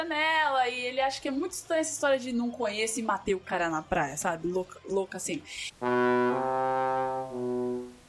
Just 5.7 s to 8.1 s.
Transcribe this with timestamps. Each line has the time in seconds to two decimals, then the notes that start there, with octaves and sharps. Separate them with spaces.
5.82 B2
6.32 C3
7.31 B2